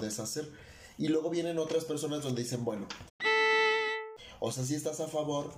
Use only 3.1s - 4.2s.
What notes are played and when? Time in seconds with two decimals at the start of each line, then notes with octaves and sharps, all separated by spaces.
3.21 A4 B6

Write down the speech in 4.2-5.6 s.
o sea si estás a favor